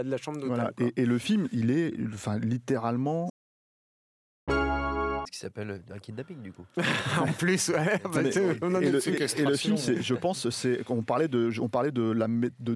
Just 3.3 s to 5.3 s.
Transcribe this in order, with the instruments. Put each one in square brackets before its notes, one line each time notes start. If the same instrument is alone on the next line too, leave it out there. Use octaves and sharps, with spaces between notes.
[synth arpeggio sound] C#2 C#4 E4 G#4 C#6 F6